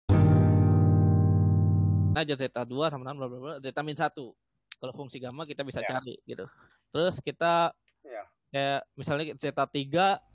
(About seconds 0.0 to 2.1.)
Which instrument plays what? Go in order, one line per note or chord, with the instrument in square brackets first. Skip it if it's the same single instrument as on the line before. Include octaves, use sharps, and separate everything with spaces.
[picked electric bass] G2 A#2 D#3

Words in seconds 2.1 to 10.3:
aja zeta 2 sama dengan bla bla bla zeta min 1. Kalau fungsi gamma kita bisa Ya. cari gitu. Terus kita Ya. kayak misalnya zeta 3